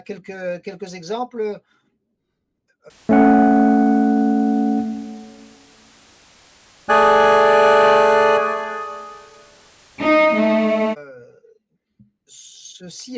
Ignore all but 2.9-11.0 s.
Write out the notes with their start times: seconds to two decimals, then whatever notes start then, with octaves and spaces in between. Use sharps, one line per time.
3.09 A3 C#4 F#5
6.89 A3 G#4 D5 G#5 F#6
10.01 D#4
10.35 A3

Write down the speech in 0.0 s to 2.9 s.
quelques, quelques exemples.